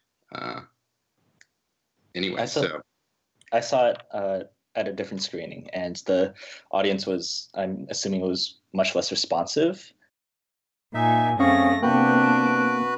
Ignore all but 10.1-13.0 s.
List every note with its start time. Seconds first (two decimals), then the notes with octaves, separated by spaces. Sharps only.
10.94 A#2 D#4 E5 G#5
11.39 F#2 A3 C4 C#4 G#4 F5 C#6 A#6
11.83 C3 A#3 B3 D4 F#4 B4 G5 F#6
12.23 D7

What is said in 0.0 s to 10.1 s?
Uh, anyway, I saw, so I saw it uh, at a different screening, and the audience was I'm assuming it was much less responsive.